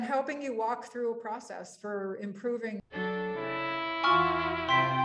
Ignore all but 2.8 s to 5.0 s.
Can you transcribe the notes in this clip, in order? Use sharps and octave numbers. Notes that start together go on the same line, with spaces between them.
F#3 D4 A4
C#3 E4
E2 F4 F#4 G#5 C#6 F6
C3 F4 C5 G5 C6 B6